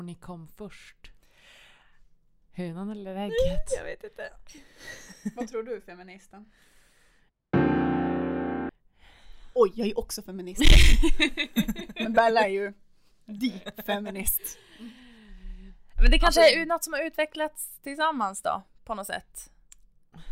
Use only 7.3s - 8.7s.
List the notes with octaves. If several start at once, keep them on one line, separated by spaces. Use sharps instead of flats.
D#2 D3 F3 C4